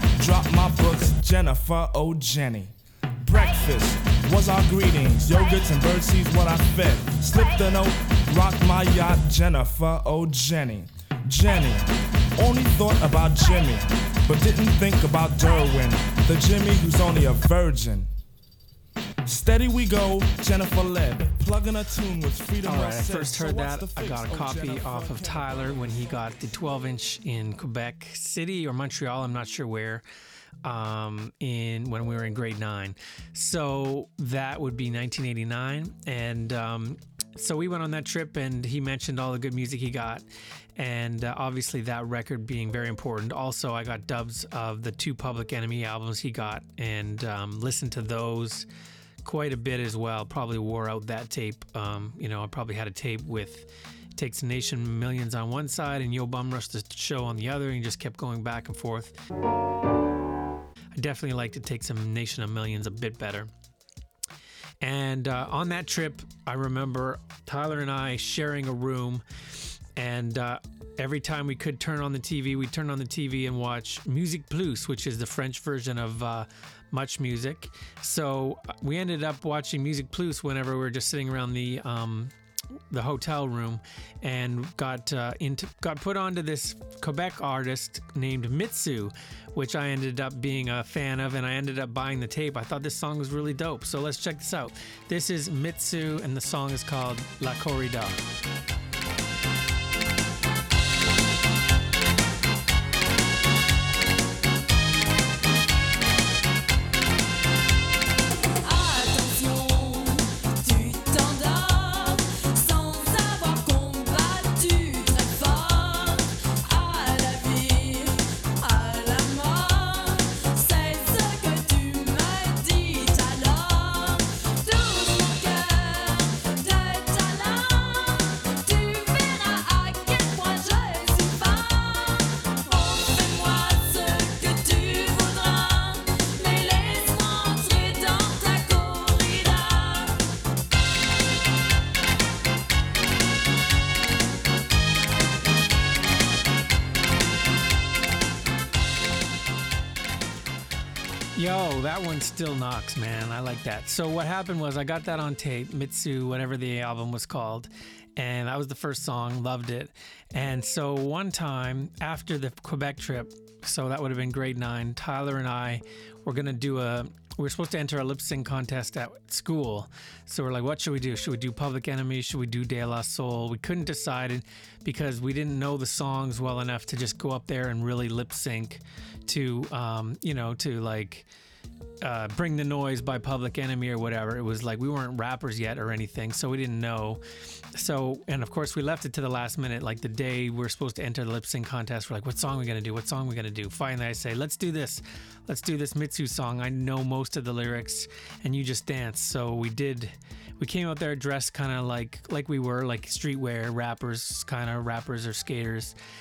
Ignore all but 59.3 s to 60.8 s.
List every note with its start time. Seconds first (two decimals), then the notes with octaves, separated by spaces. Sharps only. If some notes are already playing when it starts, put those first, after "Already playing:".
Already playing: F#2 D3 F#3 C#4
59.43 A#3 A#4
59.83 D2 D3 F#3 B3 D4 D5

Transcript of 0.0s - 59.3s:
dropped my books. Jennifer, oh Jenny. Breakfast was our greetings. Yogurts and birdseeds, what I fed. Slipped a note, rocked my yacht. Jennifer, oh Jenny. Jenny only thought about Jimmy, but didn't think about Derwin, the Jimmy who's only a virgin. Steady we go, Jennifer led, plugging a tune with freedom. All right, I first heard what's that. I got a Oh, copy Jennifer, off of Tyler when he got the 12 inch in Quebec City or Montreal. I'm not sure where. Um, in when we were in grade nine, so that would be 1989, and um, so we went on that trip, and he mentioned all the good music he got, and uh, obviously that record being very important. Also, I got dubs of the two Public Enemy albums he got, and um, listened to those quite a bit as well. Probably wore out that tape. Um, you know, I probably had a tape with takes Nation Millions on one side and Yo Bum Rush the show on the other, and just kept going back and forth.